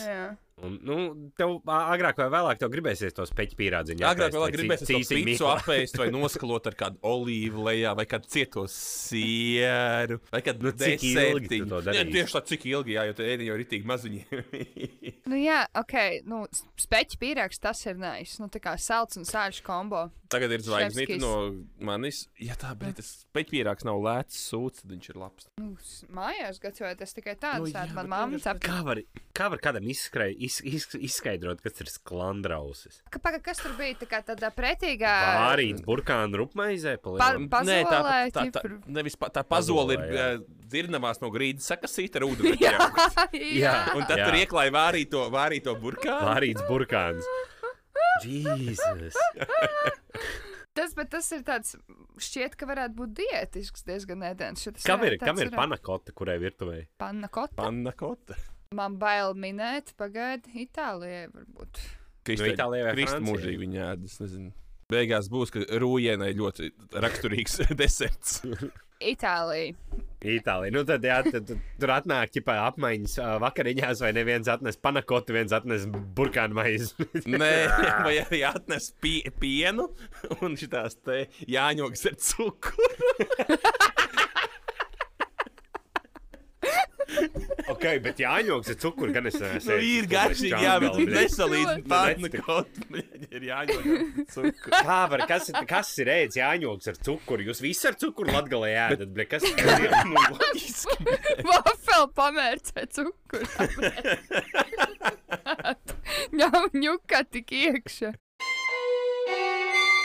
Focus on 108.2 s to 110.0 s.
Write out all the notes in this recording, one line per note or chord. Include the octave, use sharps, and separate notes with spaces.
C6
B4
F#4 G4
D6 C7